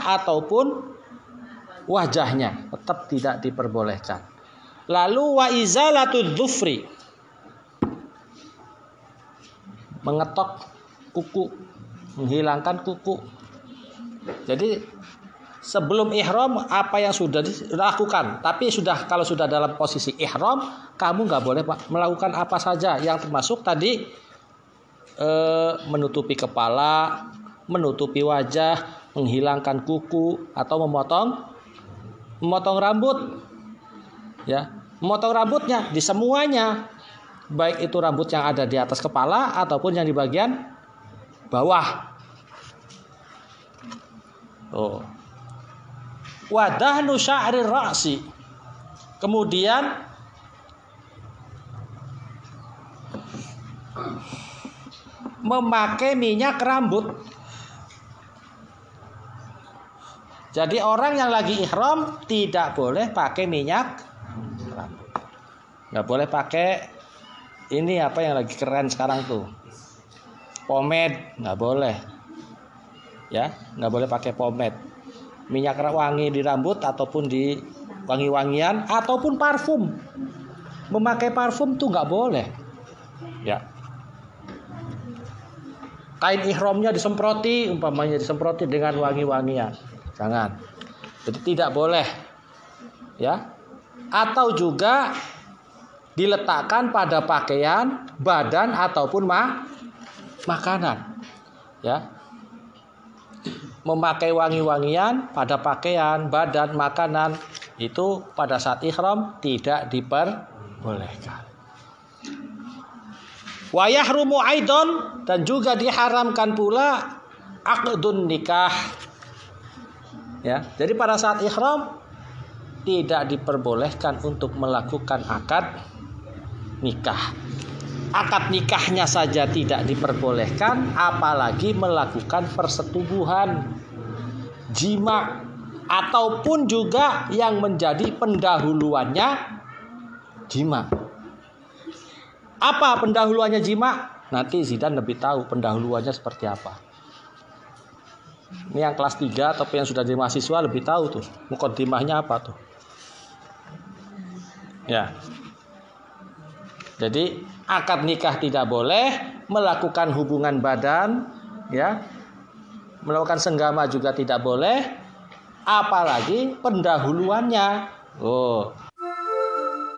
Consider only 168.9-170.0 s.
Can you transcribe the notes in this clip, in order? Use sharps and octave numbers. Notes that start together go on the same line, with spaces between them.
F4 E6
A4 C5
D4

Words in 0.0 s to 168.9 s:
ataupun wajahnya tetap tidak diperbolehkan. Lalu wa izalatud dhufri mengetok kuku, menghilangkan kuku. Jadi sebelum ihram apa yang sudah dilakukan? Tapi sudah kalau sudah dalam posisi ihram kamu nggak boleh melakukan apa saja. Yang termasuk tadi e, menutupi kepala menutupi wajah menghilangkan kuku atau memotong memotong rambut. Ya memotong rambutnya di semuanya. Baik itu rambut yang ada di atas kepala ataupun yang di bagian bawah. Oh wadahnu sya'ri ra'si. Kemudian memakai minyak rambut. Jadi orang yang lagi ihram tidak boleh pakai minyak rambut. Nggak boleh pakai ini apa yang lagi keren sekarang tuh. Pomade nggak boleh. Ya, nggak boleh pakai pomade minyak wangi di rambut ataupun di wangi-wangian ataupun parfum. Memakai parfum tuh nggak boleh. Ya. Kain ihramnya disemproti, umpamanya disemproti dengan wangi-wangian. Jangan. Jadi tidak boleh. Ya. Atau juga diletakkan pada pakaian, badan ataupun ma makanan. Ya memakai wangi-wangian pada pakaian, badan, makanan itu pada saat ihram tidak diperbolehkan. Wayah rumu aidon dan juga diharamkan pula akdun nikah. Ya, jadi pada saat ihram tidak diperbolehkan untuk melakukan akad nikah akad nikahnya saja tidak diperbolehkan apalagi melakukan persetubuhan jima ataupun juga yang menjadi pendahuluannya jima Apa pendahuluannya jima? Nanti Zidan lebih tahu pendahuluannya seperti apa. Ini yang kelas 3 atau yang sudah jadi mahasiswa lebih tahu tuh. Mukodimahnya apa tuh. Ya. Jadi akad nikah tidak boleh, melakukan hubungan badan, ya, melakukan senggama juga tidak boleh, apalagi pendahuluannya. Oh,